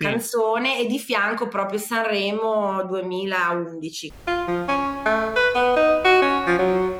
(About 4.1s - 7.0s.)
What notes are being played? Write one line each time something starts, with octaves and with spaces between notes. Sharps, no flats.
F4
F3
C#4
A3
B4
B3
D#4
F#4
C#4
F3
F#3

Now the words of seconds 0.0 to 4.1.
canzone, e di fianco proprio Sanremo 2011,